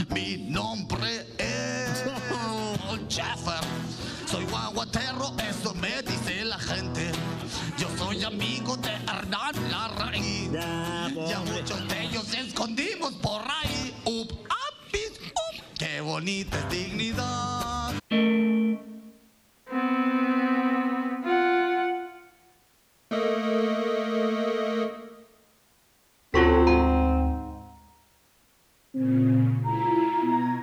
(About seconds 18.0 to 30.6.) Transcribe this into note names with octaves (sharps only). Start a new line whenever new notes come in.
A3 C#4 A#4 D#5
B3 C4
F4 F#5
A3 A#3 D#5
D2 C4 C#4 F4 F#4 A4 C#6 B6
G#2 A#5
A#2 C#3 C4
C#2 E4 F4 A#5
B2 B3 G#6 A#6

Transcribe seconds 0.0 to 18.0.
Mi nombre es... Soy guaguaterro, eso me dice la gente. Yo soy amigo de Hernán Larraín. Ya muchos de ellos escondimos por ahí. Up, up, Qué bonita es dignidad.